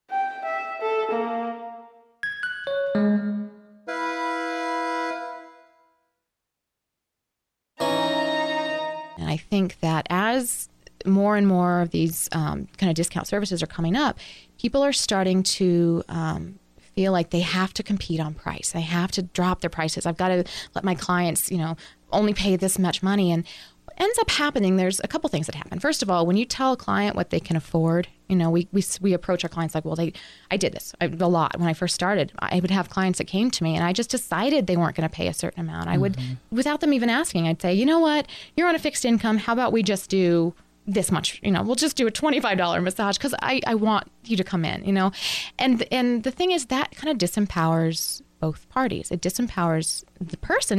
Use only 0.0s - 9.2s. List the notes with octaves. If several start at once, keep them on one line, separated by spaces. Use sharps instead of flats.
G5
E5
A4
A#3
G#6
F#6
C#5
G#3
E4 B4 F5
E3 C#4 D#4 A#5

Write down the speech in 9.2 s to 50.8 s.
And I think that as more and more of these um, kind of discount services are coming up, people are starting to um, feel like they have to compete on price. They have to drop their prices. I've got to let my clients, you know, only pay this much money. And ends up happening, there's a couple things that happen. First of all, when you tell a client what they can afford, you know, we, we, we approach our clients like, well, they, I did this a lot when I first started. I would have clients that came to me and I just decided they weren't going to pay a certain amount. I would, mm-hmm. without them even asking, I'd say, you know what, you're on a fixed income. How about we just do this much you know we'll just do a $25 massage because I, I want you to come in you know and and the thing is that kind of disempowers both parties it disempowers the person